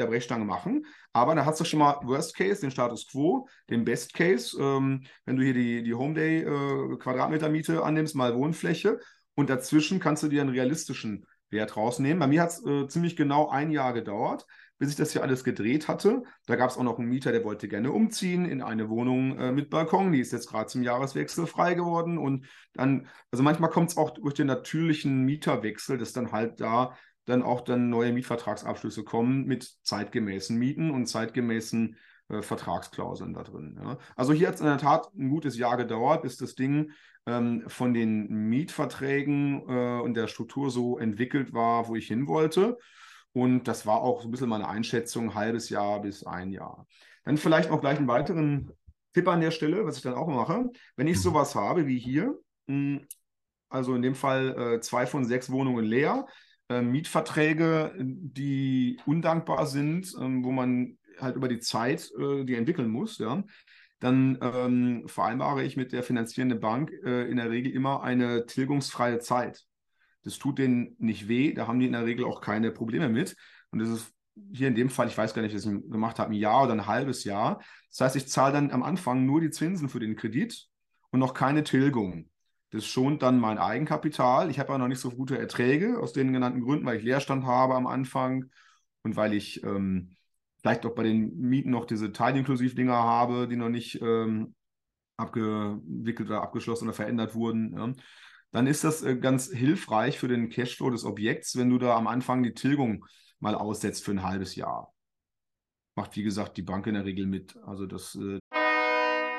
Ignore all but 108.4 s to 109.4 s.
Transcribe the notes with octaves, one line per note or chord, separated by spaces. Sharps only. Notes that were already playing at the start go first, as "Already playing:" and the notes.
B3 D#4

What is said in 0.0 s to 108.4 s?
der Brechstange machen, aber da hast du schon mal Worst Case, den Status Quo, den Best Case, ähm, wenn du hier die, die Home Day äh, Quadratmeter Miete annimmst, mal Wohnfläche und dazwischen kannst du dir einen realistischen Wert rausnehmen. Bei mir hat es äh, ziemlich genau ein Jahr gedauert, bis ich das hier alles gedreht hatte. Da gab es auch noch einen Mieter, der wollte gerne umziehen in eine Wohnung äh, mit Balkon. Die ist jetzt gerade zum Jahreswechsel frei geworden. Und dann, also manchmal kommt es auch durch den natürlichen Mieterwechsel, dass dann halt da dann auch dann neue Mietvertragsabschlüsse kommen mit zeitgemäßen Mieten und zeitgemäßen äh, Vertragsklauseln da drin. Ja. Also hier hat es in der Tat ein gutes Jahr gedauert, bis das Ding ähm, von den Mietverträgen äh, und der Struktur so entwickelt war, wo ich hin wollte. Und das war auch so ein bisschen meine Einschätzung, ein halbes Jahr bis ein Jahr. Dann vielleicht noch gleich einen weiteren Tipp an der Stelle, was ich dann auch mache. Wenn ich mhm. sowas habe wie hier, hm, also in dem Fall äh, zwei von sechs Wohnungen leer, äh, Mietverträge, die undankbar sind, ähm, wo man halt über die Zeit äh, die entwickeln muss, ja, dann ähm, vereinbare ich mit der finanzierenden Bank äh, in der Regel immer eine tilgungsfreie Zeit. Das tut denen nicht weh, da haben die in der Regel auch keine Probleme mit. Und das ist hier in dem Fall, ich weiß gar nicht, was ich gemacht habe, ein Jahr oder ein halbes Jahr. Das heißt, ich zahle dann am Anfang nur die Zinsen für den Kredit und noch keine Tilgung. Das schont dann mein Eigenkapital. Ich habe aber noch nicht so gute Erträge aus den genannten Gründen, weil ich Leerstand habe am Anfang und weil ich ähm, vielleicht auch bei den Mieten noch diese Teilinklusiv-Dinger habe, die noch nicht ähm, abgewickelt oder abgeschlossen oder verändert wurden. Ja. dann ist das äh, ganz hilfreich für den Cashflow des Objekts, wenn du da am Anfang die Tilgung mal aussetzt für ein halbes Jahr. Macht, wie gesagt, die Bank in der Regel mit. Also das äh,